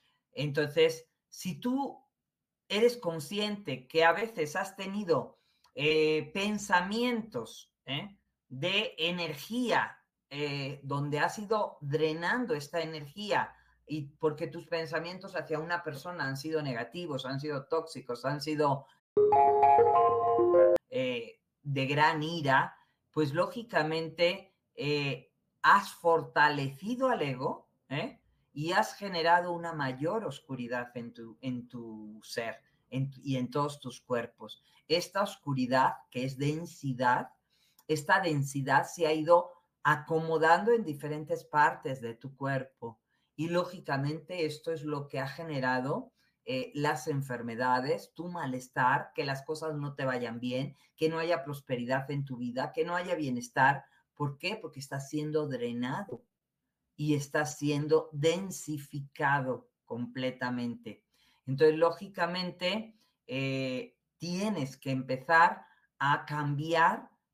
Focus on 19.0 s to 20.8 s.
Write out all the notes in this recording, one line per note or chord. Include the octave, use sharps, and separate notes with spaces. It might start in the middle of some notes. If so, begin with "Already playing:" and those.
G#4
F5 G#5
G#4
F5 G#5
A#4
F5 C6
A#4
F5 C6
F4
C5 D#5